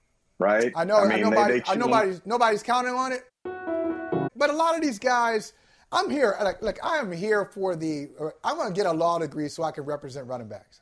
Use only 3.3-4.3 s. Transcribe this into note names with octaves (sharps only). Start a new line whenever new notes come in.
F#4
E4
E4
F#4
C#3 E3 G3 F#4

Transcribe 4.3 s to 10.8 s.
But a lot of these guys, I'm here. Like, like I am here for the. I want to get a law degree so I can represent running backs.